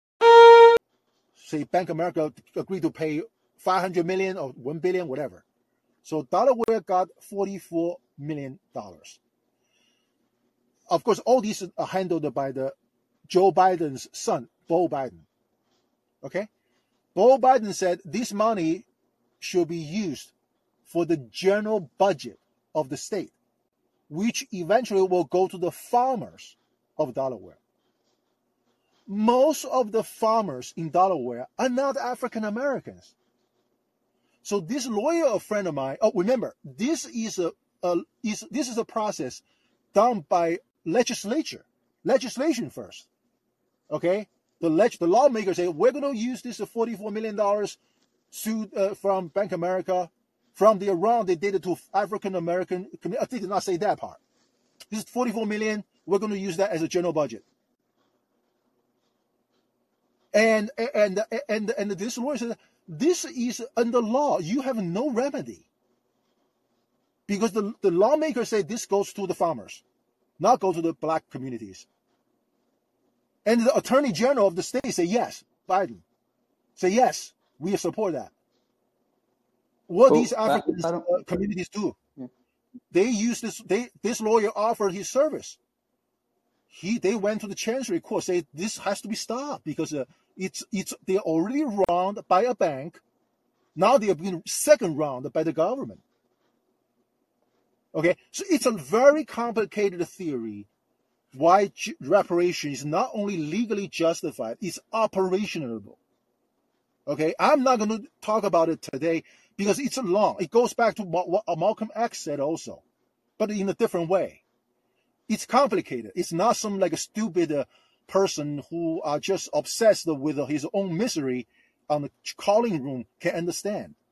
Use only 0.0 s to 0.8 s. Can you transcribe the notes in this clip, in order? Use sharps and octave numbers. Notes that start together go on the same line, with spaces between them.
A#4